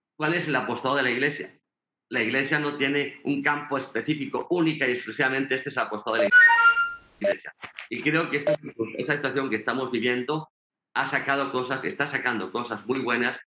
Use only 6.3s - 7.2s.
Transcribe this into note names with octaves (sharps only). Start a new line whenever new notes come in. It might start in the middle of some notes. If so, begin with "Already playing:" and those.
F#6
A#6
A#5
F6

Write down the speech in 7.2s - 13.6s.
la Iglesia. Y creo que esta, esta situación que estamos viviendo ha sacado cosas, está sacando cosas muy buenas